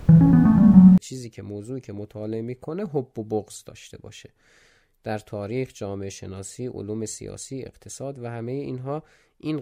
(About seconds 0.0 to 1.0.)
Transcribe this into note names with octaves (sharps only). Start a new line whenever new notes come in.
E3
C#4
B3
A3
G3
F#3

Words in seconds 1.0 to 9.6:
چیزی که موضوعی که مطالعه می‌کنه حب و بغض داشته باشه. در تاریخ جامعه شناسی علوم سیاسی اقتصاد و همه اینها این